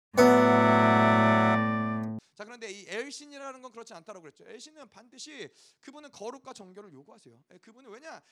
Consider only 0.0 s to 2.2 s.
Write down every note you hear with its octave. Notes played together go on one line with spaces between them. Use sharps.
A2 F#3 B3 D5 E5 F#5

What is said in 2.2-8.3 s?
자 그런데 이 엘신이라는 건 그렇지 않다고 그랬죠. 엘신은 반드시 그분은 거룩과 정결을 요구하세요. 예, 그분은 왜냐?